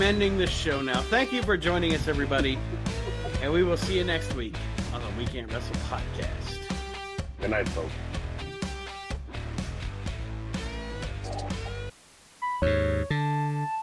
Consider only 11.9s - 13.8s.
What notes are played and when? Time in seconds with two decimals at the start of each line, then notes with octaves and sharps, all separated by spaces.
12.42 B5
12.62 D#2 G#2 C#5
13.10 D3 A5